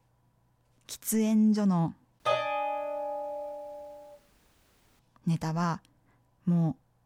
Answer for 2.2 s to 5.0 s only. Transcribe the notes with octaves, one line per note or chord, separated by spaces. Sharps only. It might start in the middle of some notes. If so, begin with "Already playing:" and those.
D4 D#5 G#5